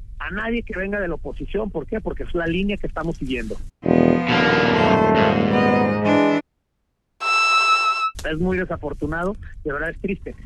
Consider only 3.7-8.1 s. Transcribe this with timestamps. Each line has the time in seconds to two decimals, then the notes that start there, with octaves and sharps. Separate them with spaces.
3.84 E1 F3 B3
4.29 D#1 B2 D3 A#3
4.72 F#2 A3 C5
5.16 G#2 A#3
5.50 B3 D#5
6.03 E3 G#3 D4
7.24 E6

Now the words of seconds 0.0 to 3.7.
a nadie que venga de la oposición. ¿Por qué? Porque es la línea que estamos siguiendo.